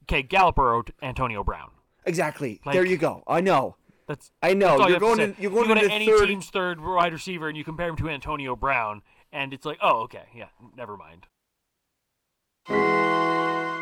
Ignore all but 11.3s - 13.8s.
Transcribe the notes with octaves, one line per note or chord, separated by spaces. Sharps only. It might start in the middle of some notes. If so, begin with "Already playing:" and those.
E3 G#3 F#4 C6 B6